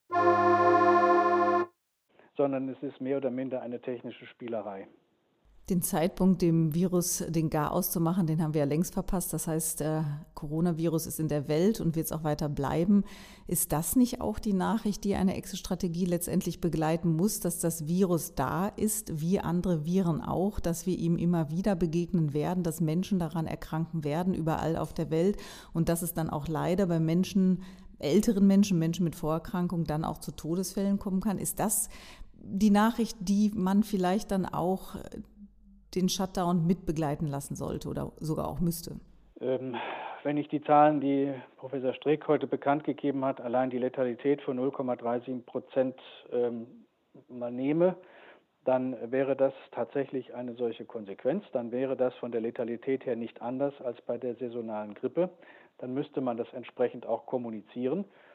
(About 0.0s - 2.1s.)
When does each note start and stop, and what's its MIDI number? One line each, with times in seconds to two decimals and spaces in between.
0.12 1.61 44
0.12 1.61 65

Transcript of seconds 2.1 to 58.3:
sondern es ist mehr oder minder eine technische Spielerei. Den Zeitpunkt, dem Virus den Gar auszumachen, den haben wir ja längst verpasst. Das heißt, der äh, Coronavirus ist in der Welt und wird es auch weiter bleiben. Ist das nicht auch die Nachricht, die eine Exit-Strategie letztendlich begleiten muss, dass das Virus da ist, wie andere Viren auch, dass wir ihm immer wieder begegnen werden, dass Menschen daran erkranken werden, überall auf der Welt und dass es dann auch leider bei Menschen älteren Menschen, Menschen mit Vorerkrankungen dann auch zu Todesfällen kommen kann. Ist das die Nachricht, die man vielleicht dann auch den Shutdown mitbegleiten lassen sollte oder sogar auch müsste? Ähm, wenn ich die Zahlen, die Professor Streeck heute bekannt gegeben hat, allein die Letalität von 0,37 Prozent ähm, mal nehme, dann wäre das tatsächlich eine solche Konsequenz. Dann wäre das von der Letalität her nicht anders als bei der saisonalen Grippe. Dann müsste man das entsprechend auch kommunizieren.